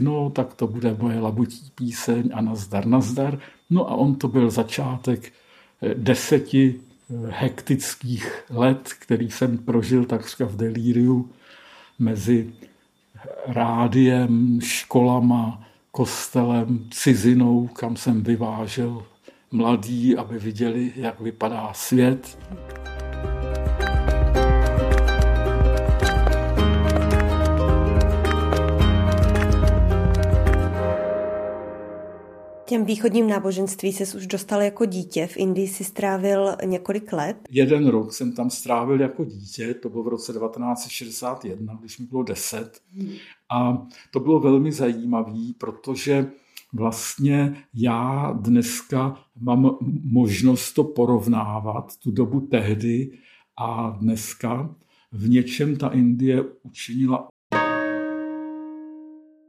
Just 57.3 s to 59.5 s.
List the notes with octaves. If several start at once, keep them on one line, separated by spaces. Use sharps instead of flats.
D#4 C#5